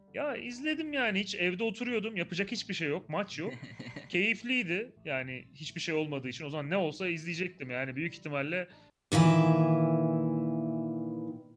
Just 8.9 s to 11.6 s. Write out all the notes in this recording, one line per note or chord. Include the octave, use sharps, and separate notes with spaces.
A#2 D#3 E3 E5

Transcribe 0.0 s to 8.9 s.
Ya izledim yani hiç evde oturuyordum. Yapacak hiçbir şey yok. Maç yok. Keyifliydi. Yani hiçbir şey olmadığı için. O zaman ne olsa izleyecektim. Yani büyük ihtimalle